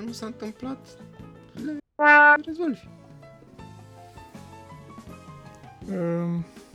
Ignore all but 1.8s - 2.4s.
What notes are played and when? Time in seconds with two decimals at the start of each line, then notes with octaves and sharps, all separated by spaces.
2.00 D4